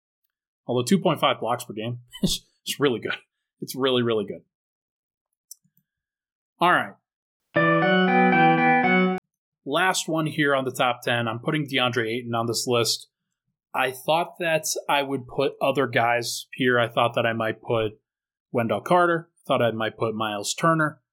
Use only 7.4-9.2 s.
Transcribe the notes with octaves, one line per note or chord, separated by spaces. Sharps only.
E3 D5
F#3 F#5
B3 G5
E3 G5
B3 G5
F#3 F#5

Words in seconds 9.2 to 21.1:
Last one here on the top 10. I'm putting DeAndre Ayton on this list. I thought that I would put other guys here. I thought that I might put Wendell Carter. Thought I might put Miles Turner.